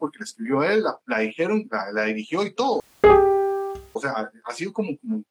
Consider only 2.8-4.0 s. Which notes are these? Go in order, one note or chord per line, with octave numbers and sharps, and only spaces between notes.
G#4
G4